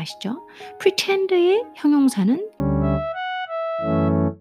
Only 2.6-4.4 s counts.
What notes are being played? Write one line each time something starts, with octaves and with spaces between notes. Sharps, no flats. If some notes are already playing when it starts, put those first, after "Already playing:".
Already playing: D2 D3 G3 C#4
E5
F#5
E5
F#2 E3 A3 C#4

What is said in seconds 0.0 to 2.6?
아시죠? pretend의 형용사는